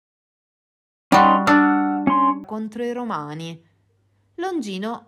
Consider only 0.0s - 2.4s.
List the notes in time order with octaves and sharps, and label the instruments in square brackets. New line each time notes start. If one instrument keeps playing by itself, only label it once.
[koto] G3 F#4 [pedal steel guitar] C#4 D#4 C6
[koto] D4 [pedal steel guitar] F#5 E6 F6
[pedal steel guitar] C#4 C6